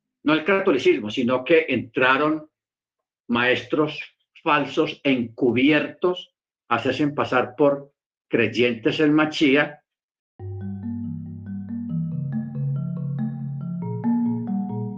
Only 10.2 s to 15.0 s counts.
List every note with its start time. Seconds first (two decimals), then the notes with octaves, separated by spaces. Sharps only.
10.40 G2
10.61 G3
10.83 A#3
11.04 E3
11.26 G2
11.46 G3
11.69 A#3
11.90 E3
12.12 C#3
12.33 A3
12.55 C#3
12.76 F3
12.97 C#3
13.19 A3
13.39 C#3
13.61 F3
13.82 A#2
14.04 A#3
14.26 A#2
14.47 G3
14.69 A#2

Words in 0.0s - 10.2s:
no el catolicismo, sino que entraron maestros falsos encubiertos, hacen pasar por creyentes en Machía,